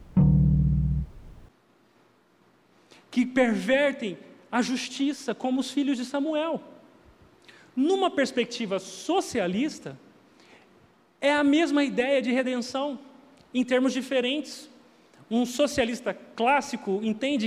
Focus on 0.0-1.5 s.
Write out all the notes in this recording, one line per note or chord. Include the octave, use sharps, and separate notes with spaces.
C2 D3 F#3